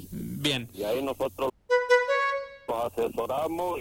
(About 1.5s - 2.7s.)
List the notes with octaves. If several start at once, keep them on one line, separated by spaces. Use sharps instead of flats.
B4
B4
C#5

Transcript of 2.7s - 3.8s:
los asesoramos,